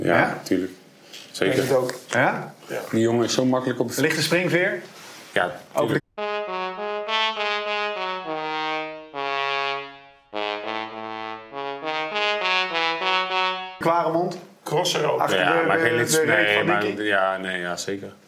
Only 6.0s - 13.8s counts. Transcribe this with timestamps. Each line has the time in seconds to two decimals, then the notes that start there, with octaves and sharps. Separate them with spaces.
6.18 G#3
6.48 F#3
6.78 G#3
7.08 A3
7.36 G#3
7.66 G#3
7.96 F#3
8.26 D#3
9.14 C#3
10.33 G#2
10.63 A2
10.92 A2
11.52 C#3
11.82 D#3
12.12 G#3
12.41 F#3
12.71 E3
13.01 F#3
13.30 F#3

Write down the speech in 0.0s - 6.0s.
Ja, Ja? tuurlijk. Ik denk het Zeker. ook. Ja? Die jongen is zo makkelijk op de Lichte springveer Ja, over de tuurlijk.